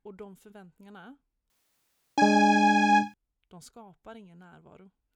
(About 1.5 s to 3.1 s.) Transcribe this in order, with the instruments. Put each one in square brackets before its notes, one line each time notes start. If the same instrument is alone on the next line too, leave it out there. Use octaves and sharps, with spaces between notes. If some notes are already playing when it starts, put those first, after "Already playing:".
[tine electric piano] G#3 D4 [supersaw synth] G#5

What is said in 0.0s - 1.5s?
och de förväntningarna